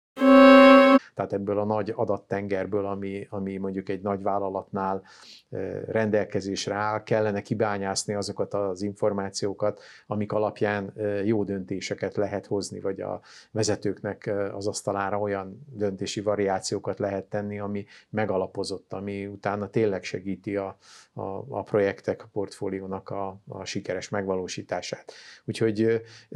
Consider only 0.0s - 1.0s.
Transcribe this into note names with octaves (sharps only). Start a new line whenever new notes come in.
C4 C#5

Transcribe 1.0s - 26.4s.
tehát ebből a nagy adattengerből, ami, ami mondjuk egy nagy vállalatnál rendelkezésre áll, kellene kibányászni azokat az információkat, amik alapján jó döntéseket lehet hozni, vagy a vezetőknek az asztalára olyan döntési variációkat lehet tenni, ami megalapozott, ami utána tényleg segíti a, a, a projektek, a portfóliónak a, a sikeres megvalósítását. Úgyhogy